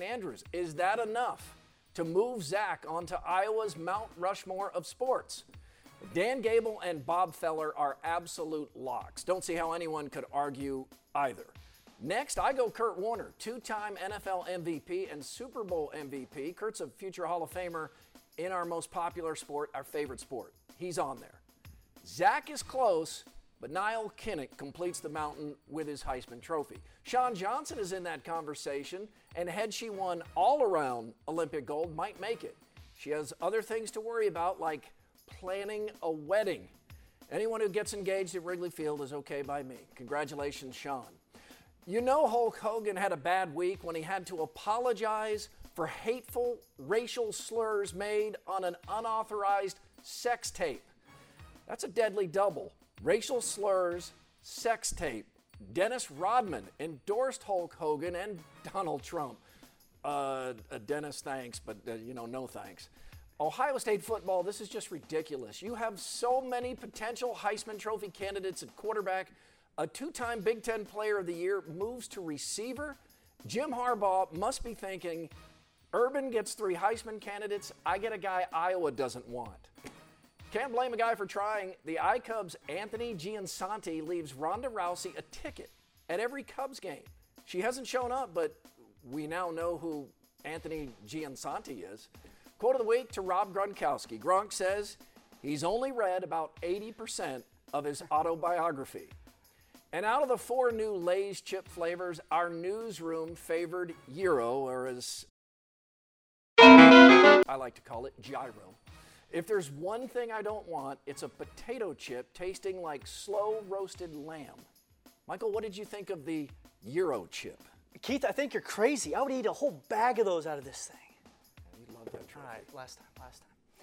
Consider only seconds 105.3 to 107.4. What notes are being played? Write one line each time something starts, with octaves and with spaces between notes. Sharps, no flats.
G2 C4 A#4 E5 B5
E3 A#3
F4 B4
C3 F#4 G#4
G#3 D4